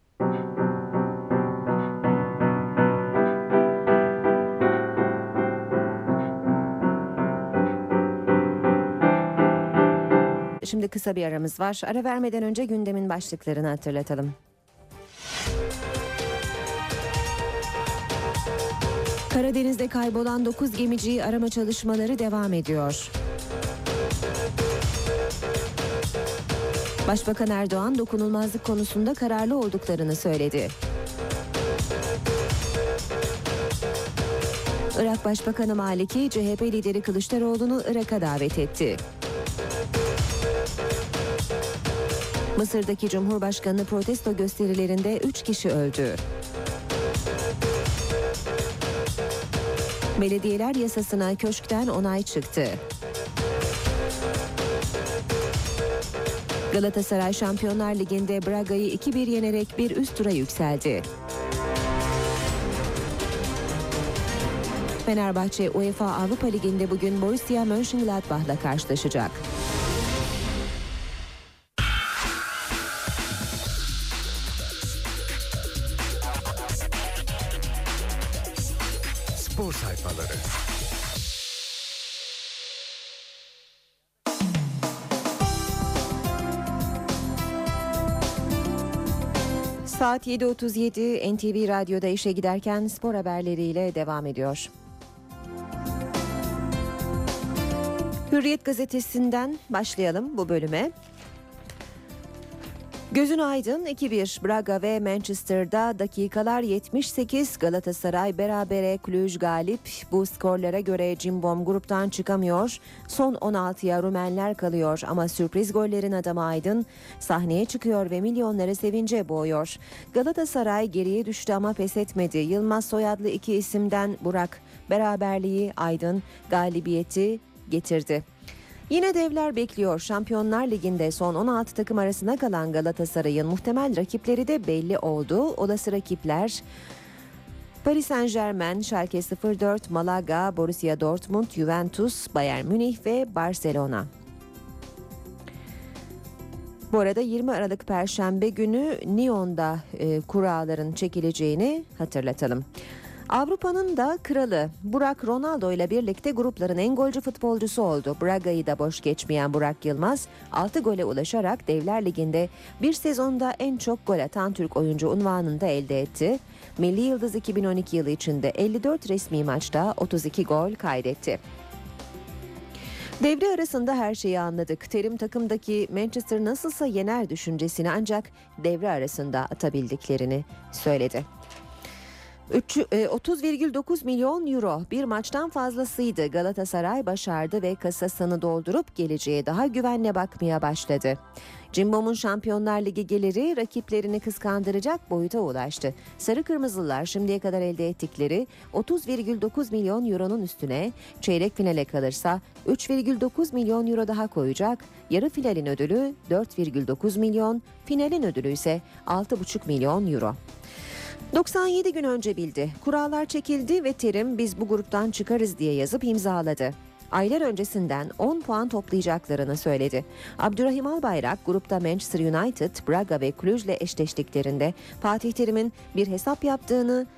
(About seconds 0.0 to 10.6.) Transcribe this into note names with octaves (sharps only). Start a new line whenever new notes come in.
B2 F#3 C4 G4
B2 F#3 C4 G4
B2 F#3 C4 G4
B2 F#3 C4 G4
B2 F#3 B3
B2 F#3 B3
B2 F#3 B3
B2 F#3 B3
G3 B3 E4 G4
G3 B3 E4 G4
G3 B3 E4 G4
G3 B3 E4 G4
A2 G3 C4 F#4 C5
A2 G3 C4 F#4 C5
A2 G3 C4 F#4 C5
A2 G3 C4 F#4 C5
C2 C3 F#3 C4
C2 C3 F#3 C4
C2 C3 F#3 C4
C2 C3 F#3 C4
G2 F#3 C4 G4 B4
G2 F#3 C4 G4 B4
G2 F#3 C4 G4 B4
G2 F#3 C4 G4 B4
E3 G3 D4 G4 C5
E3 G3 D4 G4 C5
E3 G3 D4 G4 C5
E3 G3 D4 G4 C5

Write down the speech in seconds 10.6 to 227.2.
Şimdi kısa bir aramız var. Ara vermeden önce gündemin başlıklarını hatırlatalım. Karadeniz'de kaybolan 9 gemiciyi arama çalışmaları devam ediyor. Başbakan Erdoğan dokunulmazlık konusunda kararlı olduklarını söyledi. Irak Başbakanı Maliki CHP lideri Kılıçdaroğlu'nu Irak'a davet etti. Mısır'daki Cumhurbaşkanı protesto gösterilerinde 3 kişi öldü. Belediyeler yasasına köşkten onay çıktı. Galatasaray Şampiyonlar Ligi'nde Braga'yı 2-1 yenerek bir üst tura yükseldi. Fenerbahçe UEFA Avrupa Ligi'nde bugün Borussia Mönchengladbach'la karşılaşacak. Saat 7.37 NTV Radyo'da işe giderken spor haberleriyle devam ediyor. Hürriyet gazetesinden başlayalım bu bölüme. Gözün aydın 2-1 Braga ve Manchester'da dakikalar 78 Galatasaray berabere Cluj galip. Bu skorlara göre Cimbom gruptan çıkamıyor. Son 16'ya Rumenler kalıyor ama sürpriz gollerin adamı Aydın sahneye çıkıyor ve milyonları sevince boğuyor. Galatasaray geriye düştü ama pes etmedi. Yılmaz soyadlı iki isimden Burak beraberliği Aydın galibiyeti getirdi. Yine devler bekliyor. Şampiyonlar Ligi'nde son 16 takım arasına kalan Galatasaray'ın muhtemel rakipleri de belli oldu. Olası rakipler Paris Saint Germain, Schalke 04, Malaga, Borussia Dortmund, Juventus, Bayern Münih ve Barcelona. Bu arada 20 Aralık Perşembe günü Nyon'da e, kuralların çekileceğini hatırlatalım. Avrupa'nın da kralı Burak Ronaldo ile birlikte grupların en golcü futbolcusu oldu. Braga'yı da boş geçmeyen Burak Yılmaz 6 gole ulaşarak Devler Ligi'nde bir sezonda en çok gol atan Türk oyuncu unvanını da elde etti. Milli Yıldız 2012 yılı içinde 54 resmi maçta 32 gol kaydetti. Devre arasında her şeyi anladık. Terim takımdaki Manchester nasılsa yener düşüncesini ancak devre arasında atabildiklerini söyledi. 30,9 e, milyon euro bir maçtan fazlasıydı. Galatasaray başardı ve kasasını doldurup geleceğe daha güvenle bakmaya başladı. Cimbom'un Şampiyonlar Ligi geliri rakiplerini kıskandıracak boyuta ulaştı. Sarı Kırmızılar şimdiye kadar elde ettikleri 30,9 milyon euronun üstüne çeyrek finale kalırsa 3,9 milyon euro daha koyacak. Yarı finalin ödülü 4,9 milyon, finalin ödülü ise 6,5 milyon euro. 97 gün önce bildi. Kurallar çekildi ve Terim biz bu gruptan çıkarız diye yazıp imzaladı. Aylar öncesinden 10 puan toplayacaklarını söyledi. Abdurrahim Albayrak grupta Manchester United, Braga ve Cluj ile eşleştiklerinde Fatih Terim'in bir hesap yaptığını